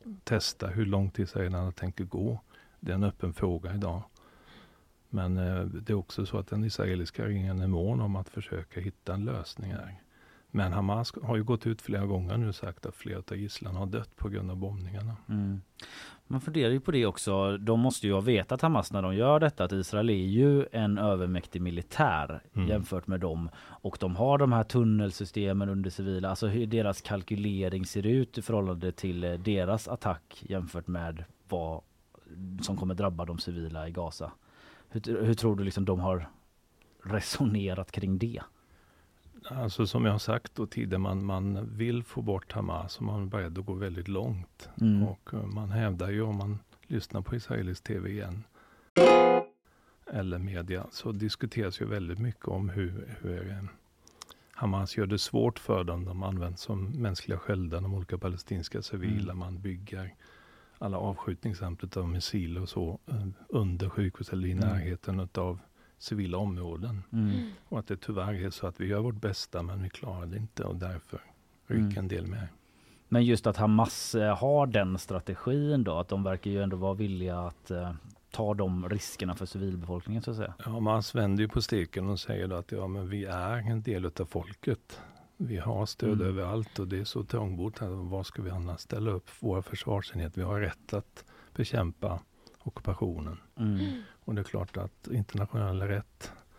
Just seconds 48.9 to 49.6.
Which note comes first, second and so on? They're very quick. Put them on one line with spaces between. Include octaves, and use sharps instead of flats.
F3 F#4 B3 G#4 F4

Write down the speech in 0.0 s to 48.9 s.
testar hur långt israelerna tänker gå. Det är en öppen fråga idag. Men eh, det är också så att den israeliska regeringen är mån om att försöka hitta en lösning här. Men Hamas har ju gått ut flera gånger nu och sagt att flera av gisslan har dött på grund av bombningarna. Mm. Man funderar ju på det också. De måste ju ha vetat Hamas när de gör detta att Israel är ju en övermäktig militär mm. jämfört med dem. Och de har de här tunnelsystemen under civila. Alltså hur deras kalkylering ser ut i förhållande till eh, deras attack jämfört med vad som kommer drabba de civila i Gaza. Hur, hur tror du liksom de har resonerat kring det? Alltså som jag har sagt då tidigare, man, man vill få bort Hamas och man är beredd att gå väldigt långt. Mm. Och eh, man hävdar ju om man lyssnar på israelisk tv igen